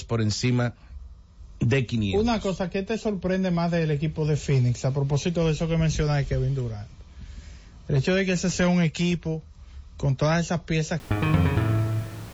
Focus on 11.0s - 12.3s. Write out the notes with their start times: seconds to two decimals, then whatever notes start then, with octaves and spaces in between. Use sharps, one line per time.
11.11 G#2
11.22 D#3
11.34 F2
11.45 C#3
11.57 A2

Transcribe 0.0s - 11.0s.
por encima de 500. Una cosa, ¿qué te sorprende más del equipo de Phoenix? A propósito de eso que menciona Kevin Durant. El hecho de que ese sea un equipo con todas esas piezas